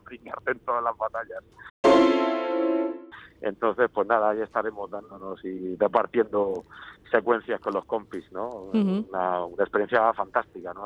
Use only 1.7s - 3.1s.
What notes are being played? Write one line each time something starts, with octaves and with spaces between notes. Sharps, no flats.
C4 C#4 E4 F4 A4 C6